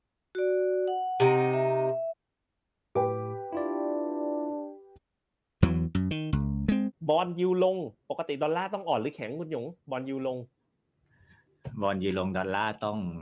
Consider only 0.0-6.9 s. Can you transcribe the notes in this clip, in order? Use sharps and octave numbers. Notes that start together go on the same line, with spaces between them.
F#4 D5
F#5
C3 D#4
E5
A2 G4 B4 G5 D6
D4 E4 F4 D5
E2 E3 F#3
F#2
D#3
C#2
G#3 C4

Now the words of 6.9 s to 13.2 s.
bond yield ลง ปกติดอลลาร์ต้องอ่อนหรือแข็งคุณหยง bond yield ลง bond yield ลงดอลลาร์ต้อง